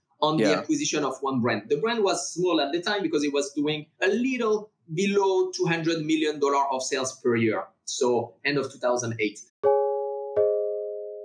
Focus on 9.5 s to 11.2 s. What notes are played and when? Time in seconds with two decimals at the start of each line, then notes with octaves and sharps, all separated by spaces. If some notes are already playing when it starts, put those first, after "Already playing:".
9.64 G#4 C#5 G#5
10.36 G#4 C5 D#5